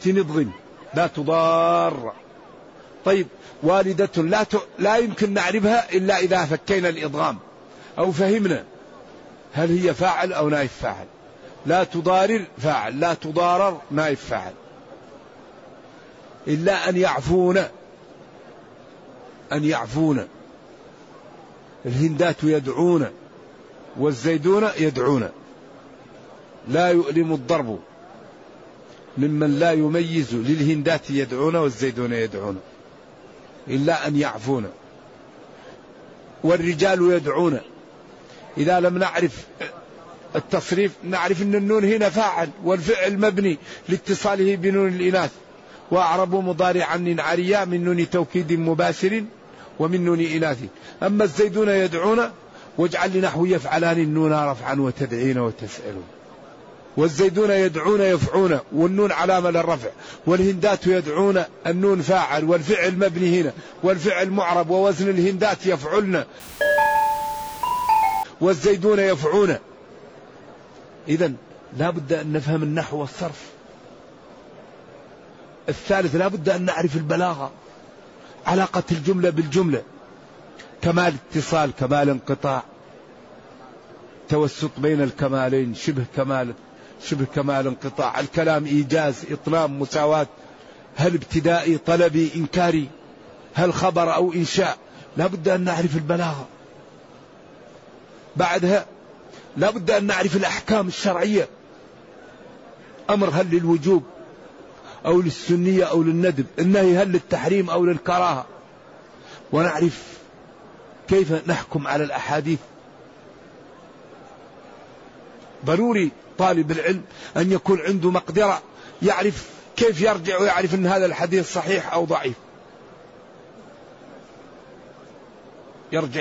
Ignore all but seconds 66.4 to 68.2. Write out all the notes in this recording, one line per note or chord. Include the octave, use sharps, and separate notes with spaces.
D5
A5
A5
B5
A5
G5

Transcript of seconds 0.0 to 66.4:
نضغم لا تضار. طيب والدة لا ت... لا يمكن نعرفها إلا إذا فكينا الإضغام أو فهمنا هل هي فاعل أو نائب فاعل. لا تضارر فاعل لا تضارر نائب فاعل إلا أن يعفون أن يعفون. الهندات يدعون والزيدون يدعون. لا يؤلم الضرب. ممن لا يميز للهندات يدعون والزيدون يدعون. إلا أن يعفون. والرجال يدعون. إذا لم نعرف التصريف نعرف أن النون هنا فاعل والفعل مبني لاتصاله بنون الإناث. وأعرب مضارعا عريا من نون توكيد مباشر ومن نون إناث. أما الزيدون يدعون واجعل لنحو يفعلان النون رفعا وتدعين وتسألون. والزيدون يدعون يفعون والنون علامة للرفع. والهندات يدعون النون فاعل والفعل مبني هنا. والفعل معرب ووزن الهندات يفعلن